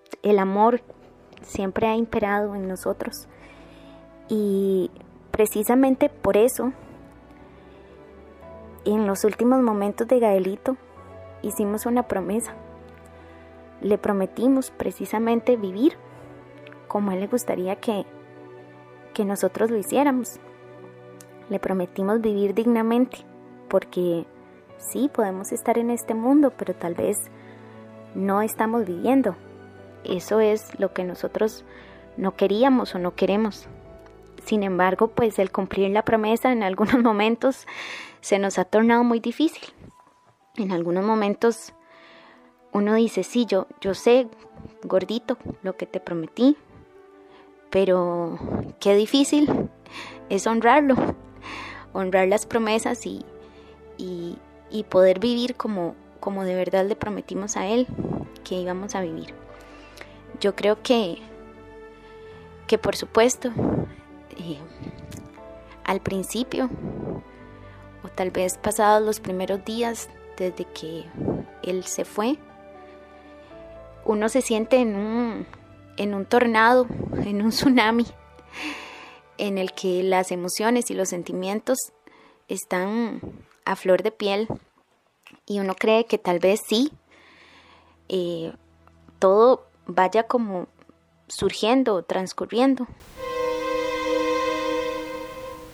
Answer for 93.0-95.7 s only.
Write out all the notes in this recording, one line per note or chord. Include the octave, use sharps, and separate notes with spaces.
D#4 B4 C5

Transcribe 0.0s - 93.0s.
el amor siempre ha imperado en nosotros y precisamente por eso, en los últimos momentos de Gaelito, hicimos una promesa. Le prometimos precisamente vivir como a él le gustaría que, que nosotros lo hiciéramos. Le prometimos vivir dignamente, porque sí, podemos estar en este mundo, pero tal vez no estamos viviendo. Eso es lo que nosotros no queríamos o no queremos. Sin embargo, pues el cumplir la promesa en algunos momentos se nos ha tornado muy difícil. En algunos momentos uno dice, sí, yo, yo sé, gordito, lo que te prometí, pero qué difícil es honrarlo, honrar las promesas y, y, poder vivir como, como de verdad le prometimos a Él que íbamos a vivir. Yo creo que, que por supuesto, al principio, o tal vez pasados los primeros días desde que Él se fue, uno se siente en un, en un tornado, en un tsunami, en el que las emociones y los sentimientos están a flor de piel y uno cree que tal vez sí, eh, todo vaya como surgiendo, transcurriendo.